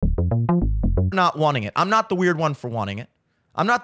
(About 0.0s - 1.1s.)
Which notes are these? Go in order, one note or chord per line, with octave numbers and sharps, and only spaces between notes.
D1
F2
A#2
F3
G#1
F1
F#2